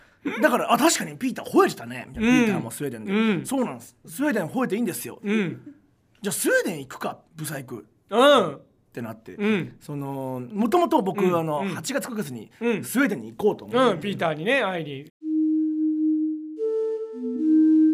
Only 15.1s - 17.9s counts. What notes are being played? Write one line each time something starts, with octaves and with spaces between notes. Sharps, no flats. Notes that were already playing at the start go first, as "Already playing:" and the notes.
D#4
A4
B3
D#4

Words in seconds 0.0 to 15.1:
すよ。だからあ確かにピーター吠えてたね。みたいな、うん。ピーターもスウェーデンで、うん。そうなんです。スウェーデン吠えていいんですよ、うん。じゃあスウェーデン行くかブサイク。うんってなって、うん。そのもともと僕、うんあのうん。8月9月にうん。スウェーデンに行こうと思って、うんピーターにね会いに。